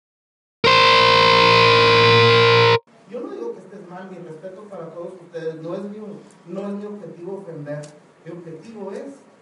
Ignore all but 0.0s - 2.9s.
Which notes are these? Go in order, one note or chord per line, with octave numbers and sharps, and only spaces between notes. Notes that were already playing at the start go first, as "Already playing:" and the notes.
A#4 C5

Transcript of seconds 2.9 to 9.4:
Yo no digo que estés mal, mi respeto para todos ustedes, no es mi, no es mi objetivo ofender. Mi objetivo es